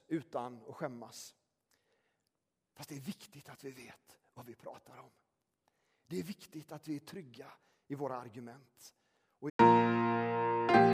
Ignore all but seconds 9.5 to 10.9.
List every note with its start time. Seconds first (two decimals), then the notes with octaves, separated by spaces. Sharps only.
9.59 A#2 F3 A#4
10.69 F4
10.74 A#2 F3 G4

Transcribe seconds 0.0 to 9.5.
utan att skämmas. Fast det är viktigt att vi vet vad vi pratar om. Det är viktigt att vi är trygga i våra argument och